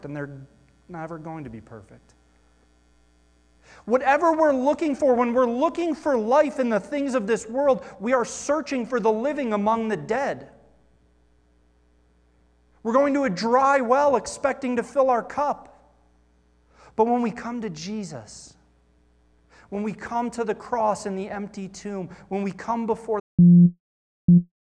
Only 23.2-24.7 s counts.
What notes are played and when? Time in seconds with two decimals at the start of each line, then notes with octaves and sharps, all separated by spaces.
23.39 F3
24.28 F3